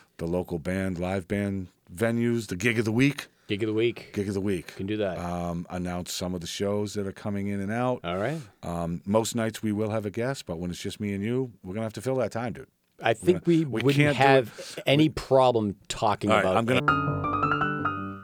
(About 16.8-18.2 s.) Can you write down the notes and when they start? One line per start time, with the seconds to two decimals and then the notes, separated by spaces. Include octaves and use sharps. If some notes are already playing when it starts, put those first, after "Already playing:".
Already playing: D3
16.88 F#2 D#6 F6
17.07 G1
17.24 D3 D6
17.33 D#6
17.43 D3 E6
17.51 F6
17.61 G3 E6 F#6
17.79 G2
17.85 D#6 F6
17.97 G3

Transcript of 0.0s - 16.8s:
the local band, live band venues, the gig of the week, Gig of the week. gig of the week. Can do that. Um, announce some of the shows that are coming in and out. All right. Um, most nights we will have a guest, but when it's just me and you, we're gonna have to fill that time, dude. I think we, we wouldn't can't have any problem talking All right, about I'm gonna